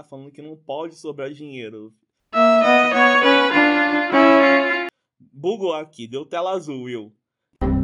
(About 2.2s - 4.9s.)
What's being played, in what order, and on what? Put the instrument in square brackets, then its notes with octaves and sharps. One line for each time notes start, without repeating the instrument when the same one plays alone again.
[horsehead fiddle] A#3 [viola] E5
[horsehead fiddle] B3 [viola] D#5
[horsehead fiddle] B3 [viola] C#5
[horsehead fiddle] C#4 [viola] B4
[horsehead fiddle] D4 [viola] F4
[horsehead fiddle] C#4 [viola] E4
[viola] F4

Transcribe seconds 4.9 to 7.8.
Bugou aqui, deu tela azul, Will.